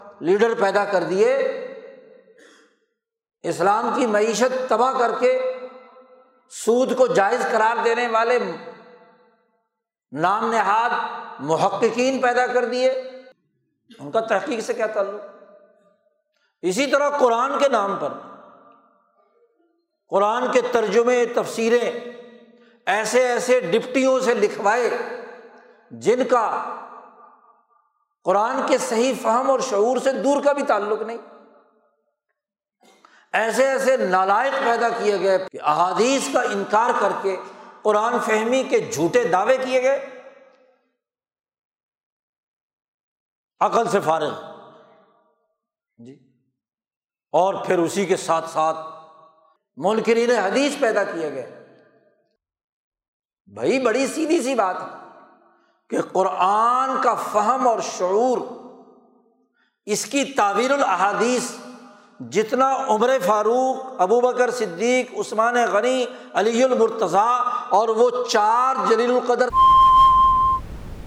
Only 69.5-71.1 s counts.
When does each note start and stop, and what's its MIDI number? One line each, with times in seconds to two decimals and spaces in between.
69.54 70.55 84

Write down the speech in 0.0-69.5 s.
لیڈر پیدا کر دیے، اسلام کی معیشت تباہ کر کے سود کو جائز قرار دینے والے نام نہاد محققین پیدا کر دیے۔ ان کا تحقیق سے کیا تعلق؟ اسی طرح قرآن کے نام پر، قرآن کے ترجمے، تفسیریں ایسے ایسے ڈپٹیوں سے لکھوائے جن کا قرآن کے صحیح فہم اور شعور سے دور کا بھی تعلق نہیں۔ ایسے ایسے نالائق پیدا کیے گئے کہ احادیث کا انکار کر کے قرآن فہمی کے جھوٹے دعوے کیے گئے۔ عقل سے فارغ۔ اور پھر اسی کے ساتھ ساتھ منکرین حدیث پیدا کیے گئے۔ بھائی، بڑی سیدھی سی بات ہے کہ قرآن کا فہم اور شعور، اس کی تعویر الحادیث جتنا عمر فاروق، ابو بکر صدیق، عثمان غنی، علی المرتضیٰ اور وہ چار جلیل القدر